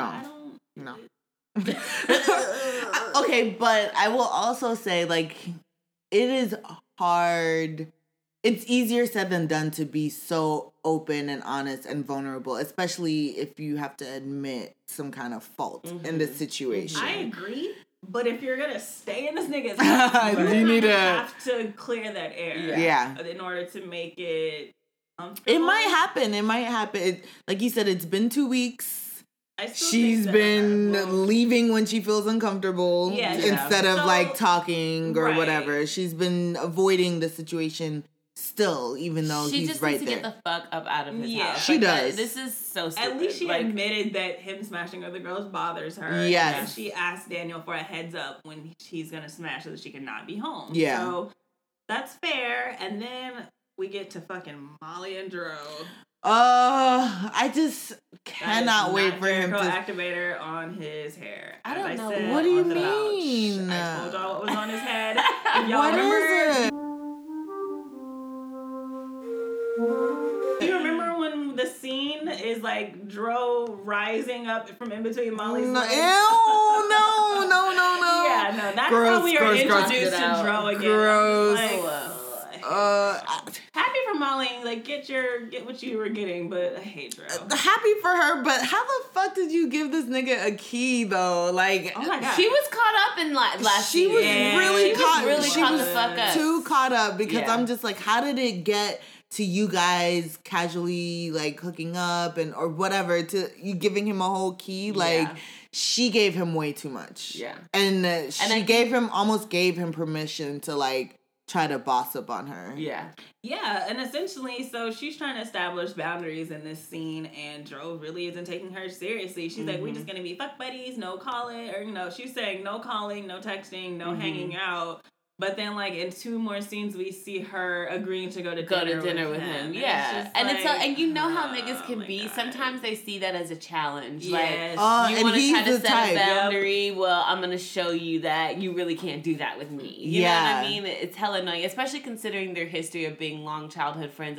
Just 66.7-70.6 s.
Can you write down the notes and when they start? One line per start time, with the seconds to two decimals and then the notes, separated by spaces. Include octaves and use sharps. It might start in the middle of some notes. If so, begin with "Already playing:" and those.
Already playing: D4
67.25 D#4
67.46 G4
67.64 D#4
67.68 D4
67.84 D4
67.90 C4
69.22 A#4
69.77 A#3
69.88 C4
70.09 D4
70.31 G4
70.43 C5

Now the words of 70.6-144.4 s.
do you remember when the scene is like Dro rising up from in between Molly's No, legs? ew, no, no, no, no. Yeah, no, that's Gross, how we are gross, gross. introduced it to Dro again. Gross. Like, Uh, Uh, happy for Molly, like get your get what you were getting, but I hate Dro. happy for her, but how the fuck did you give this nigga a key though? Like, Oh my god, She was caught up in like last she was season. really she was caught. really she caught was the fuck up. too caught up because Yeah. I'm just like, how did it get to you guys casually like hooking up and or whatever to you giving him a whole key? Like, Yeah. she gave him way too much. Yeah. and uh, she I gave him almost gave him permission to like try to boss up on her. Yeah. Yeah, and essentially, so she's trying to establish boundaries in this scene, and Dro really isn't taking her seriously. She's like, Mm-hmm. "We're just gonna be fuck buddies, no calling, or you know." She's saying no calling, no texting, no Mm-hmm. hanging out. But then, like in two more scenes, we see her agreeing to go to Go dinner to dinner with, him. him. And Yeah. it's just and it's a, like, and you know how oh niggas can be. God. Sometimes they see that as a challenge. Yes. Uh, Like you and want to he's try to the set type. a boundary. Well, I'm gonna show you that you really can't do that with me. You know what I mean? It's hella annoying, especially considering their history of being long childhood friends.